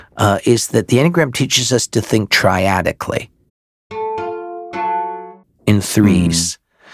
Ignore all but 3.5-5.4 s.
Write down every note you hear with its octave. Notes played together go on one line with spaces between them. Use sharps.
A3
F4
F#3 F4 A4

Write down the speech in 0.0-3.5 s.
uh, is that the Enneagram teaches us to think triadically